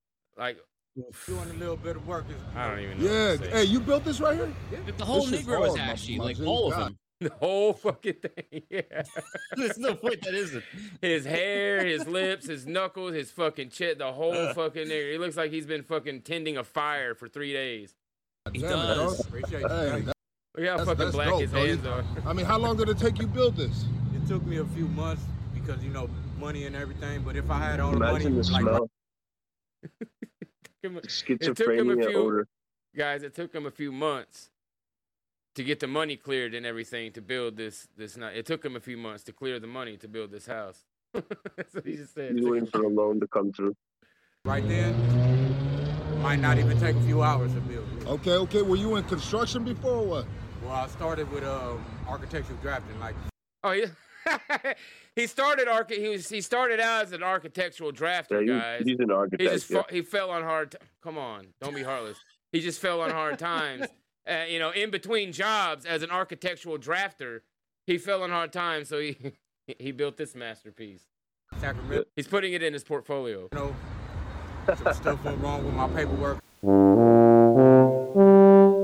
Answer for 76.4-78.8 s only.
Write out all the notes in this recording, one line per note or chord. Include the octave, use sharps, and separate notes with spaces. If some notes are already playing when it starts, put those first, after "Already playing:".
G2
A#2
C3
G3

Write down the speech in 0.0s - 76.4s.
Like doing a little bit of work. Is, I don't even know. Yeah. what to say. Hey, you built this right here? Yeah. The whole This Negro is hard, ashy, my like G. all of them. The whole fucking thing. Yeah. There's no point that isn't. His hair, his lips, his knuckles, his fucking chest, the whole Uh. fucking nigga. He looks like he's been fucking tending a fire for three days. He Damn it, does. dog. Appreciate you. Hey, that- Look how that's, fucking that's black dope, his doggy. hands are. I mean, how long did it take you build this? It took me a few months because you know money and everything. But if I had all the Imagine money, the like smell. Him- It took him a few odor. guys. It took him a few months to get the money cleared and everything to build this. This night. It took him a few months to clear the money to build this house. That's what he just said. He's waiting for a loan to come through. right then, might not even take a few hours to build. it. Okay, okay. Were you in construction before or what? Well, I started with um, architectural drafting, like Oh yeah. he started arch- he was he started out as an architectural drafter, Yeah, guys. he's, he's an He architect. just yeah. fa- he fell on hard. T- Come on, don't be heartless. He just fell on hard times. Uh, you know, in between jobs as an architectural drafter, he fell on hard times, so he he built this masterpiece. Sacramento. He's putting it in his portfolio. You know, some stuff went wrong with my paperwork.